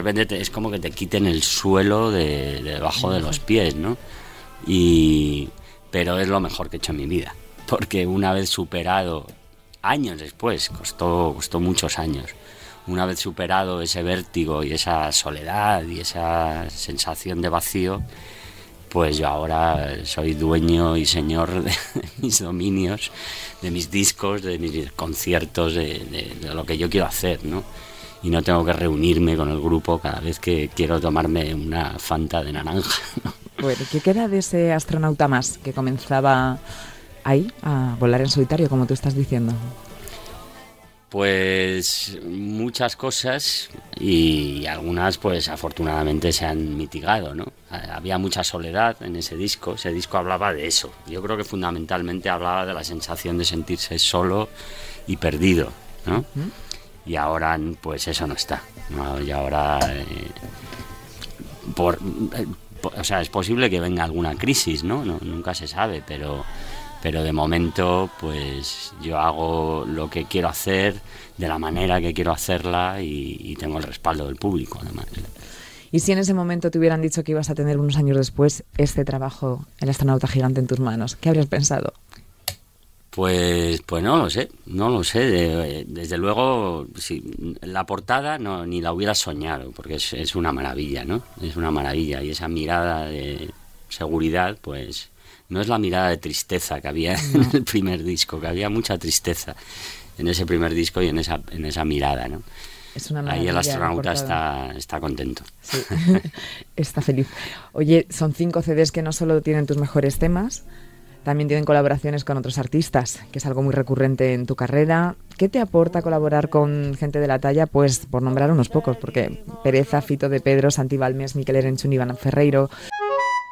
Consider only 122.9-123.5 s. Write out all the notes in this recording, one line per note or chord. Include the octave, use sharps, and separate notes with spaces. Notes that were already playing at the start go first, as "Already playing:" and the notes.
G#5
G#4
C#5
B5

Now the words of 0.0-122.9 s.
repente te- es como que te quiten el suelo de, de debajo de los pies, ¿no? Y, pero es lo mejor que he hecho en mi vida. Porque una vez superado, años después, costó, costó muchos años, una vez superado ese vértigo y esa soledad y esa sensación de vacío, pues yo ahora soy dueño y señor de mis dominios, de mis discos, de mis conciertos, de, de- lo que yo quiero hacer, ¿no? Y no tengo que reunirme con el grupo cada vez que quiero tomarme una fanta de naranja. ¿no? Bueno, ¿qué queda de ese astronauta más que comenzaba ahí a volar en solitario, como tú estás diciendo? Pues muchas cosas y algunas pues afortunadamente se han mitigado, ¿no? Había mucha soledad en ese disco, ese disco hablaba de eso. Yo creo que fundamentalmente hablaba de la sensación de sentirse solo y perdido, ¿no? Y ahora pues eso no está, ¿no? Y ahora eh, por, eh, o sea, es posible que venga alguna crisis, ¿no? No- nunca se sabe, pero pero de momento pues yo hago lo que quiero hacer de la manera que quiero hacerla y, y tengo el respaldo del público además. Y si en ese momento te hubieran dicho que ibas a tener unos años después este trabajo, el astronauta gigante en tus manos, ¿qué habrías pensado? Pues, pues no lo sé, no lo sé. de- desde luego, sí, la portada no, ni la hubiera soñado, porque es, es una maravilla, ¿no? Es una maravilla. Y esa mirada de seguridad, pues no es la mirada de tristeza que había en el primer disco, que había mucha tristeza en ese primer disco y en esa, en esa mirada, ¿no? Es una Ahí el astronauta está, está contento. Sí, está feliz. Oye, son cinco CDs que no solo tienen tus mejores temas, también tienen colaboraciones con otros artistas, que es algo muy recurrente en tu carrera. ¿Qué te aporta colaborar con gente de la talla? Pues por nombrar unos pocos, porque Pereza, Fito de Pedro, Santi Balmes, Miquel Erenchun, Iván Ferreiro,